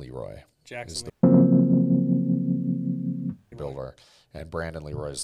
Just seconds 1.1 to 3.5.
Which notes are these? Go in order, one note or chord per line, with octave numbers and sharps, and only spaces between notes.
C#3 F3 F#3 A#3 C4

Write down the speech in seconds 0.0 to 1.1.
Leroy. Jackson is the